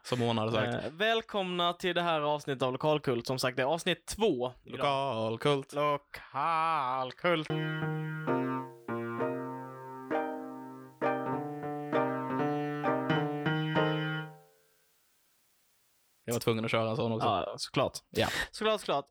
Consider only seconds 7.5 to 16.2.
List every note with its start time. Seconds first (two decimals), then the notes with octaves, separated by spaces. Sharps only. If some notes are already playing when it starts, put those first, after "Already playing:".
Already playing: D#3 F4 A#4 D#5
7.82 D#3
8.27 C3 F4 A#4 D#5
8.88 A#2
9.18 C3 F4 A#4 D#5
10.11 D#4 A#4 D5 G5
11.02 C3 D#4 A#4 D5 G5
11.26 C3
11.32 D3
11.63 D3
11.93 C3 D#4 A#4 D5 G5
12.30 C3
12.39 D3
12.84 C3 D#4 A#4 D5 G5
13.10 D#3
13.15 D3
13.46 D#3
13.75 D#3 A4 C5 D#5 A#5